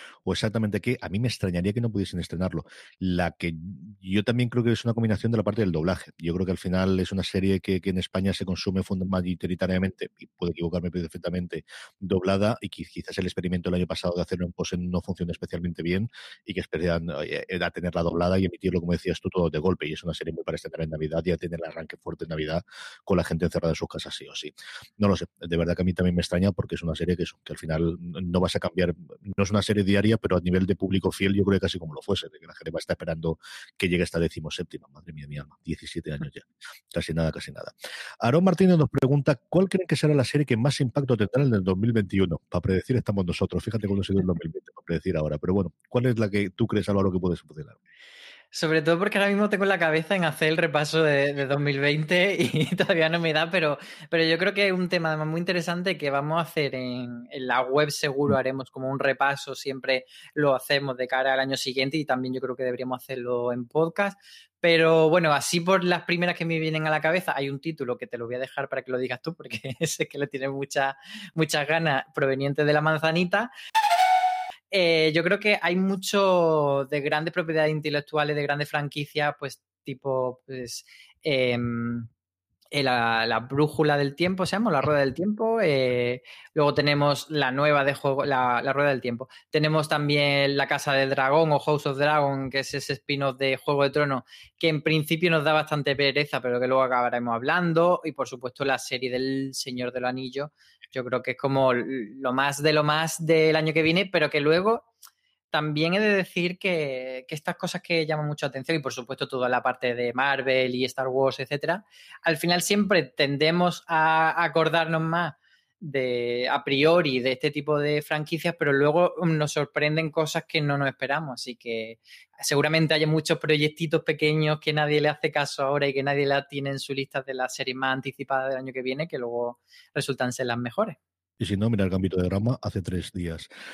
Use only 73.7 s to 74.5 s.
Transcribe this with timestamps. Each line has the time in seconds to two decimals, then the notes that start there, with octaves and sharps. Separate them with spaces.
73.75 A5
73.82 G#5
73.90 F5
73.98 F#5